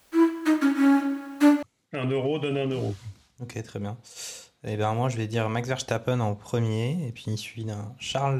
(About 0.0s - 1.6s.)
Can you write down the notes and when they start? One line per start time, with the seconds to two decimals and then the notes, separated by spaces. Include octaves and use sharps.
0.13 E4
0.46 D#4
0.61 C#4
0.77 C#4
1.41 D4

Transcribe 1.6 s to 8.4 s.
un euro donne un euro. Ok, très bien. Et ben moi, je vais dire Max Verstappen en premier, et puis suivi d'un Charles